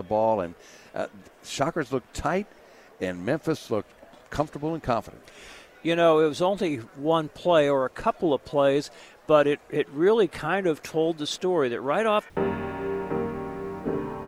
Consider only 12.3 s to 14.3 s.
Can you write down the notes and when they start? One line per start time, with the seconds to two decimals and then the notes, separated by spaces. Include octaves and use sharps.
12.37 F#2 D#3 G3 A#3
13.10 F#2 D#3 G3 A#3
13.84 D2 C3 D#3 A3 D4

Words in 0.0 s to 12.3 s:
the ball, and uh, Shockers looked tight, and Memphis looked comfortable and confident. You know, it was only one play or a couple of plays, but it, it really kind of told the story that right off